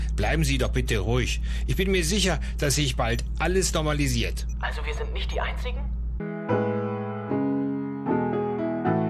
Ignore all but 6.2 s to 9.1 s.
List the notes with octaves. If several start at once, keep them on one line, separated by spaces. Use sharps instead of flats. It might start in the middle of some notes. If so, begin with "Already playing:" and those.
Already playing: E3 G#3
A2 G#3 B4
F#2 C#3 G#3
E2 B2 G#3 A4
G#4
E4
A2 E3 A3 F#4